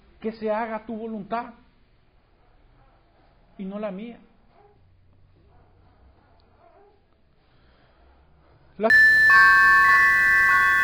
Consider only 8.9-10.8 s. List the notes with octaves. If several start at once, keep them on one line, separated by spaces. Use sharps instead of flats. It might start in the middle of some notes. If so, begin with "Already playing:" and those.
Already playing: A6
C#6 G6
B6
C#6 F#6 A6
C#6 F#6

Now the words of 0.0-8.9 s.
que se haga tu voluntad y no la mía? La